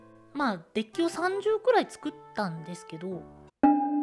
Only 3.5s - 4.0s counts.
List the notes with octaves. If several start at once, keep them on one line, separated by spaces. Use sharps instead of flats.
D4